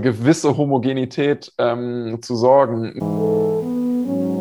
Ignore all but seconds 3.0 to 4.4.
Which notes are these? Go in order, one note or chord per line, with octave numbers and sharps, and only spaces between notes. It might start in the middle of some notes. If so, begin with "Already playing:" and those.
Already playing: G#2 E3
A4
B3
G#2 F#3 C#4